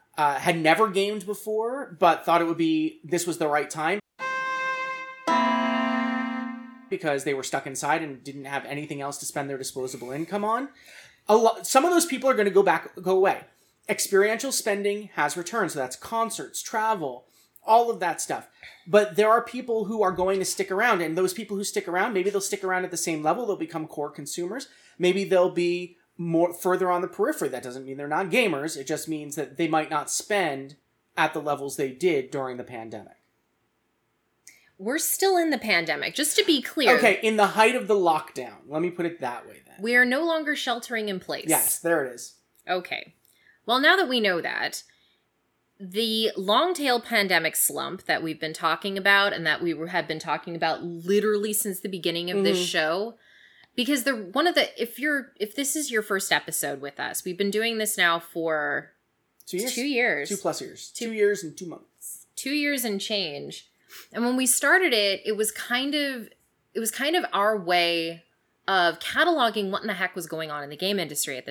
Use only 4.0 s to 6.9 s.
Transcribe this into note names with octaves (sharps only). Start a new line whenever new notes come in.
C5
A#3 C4 E4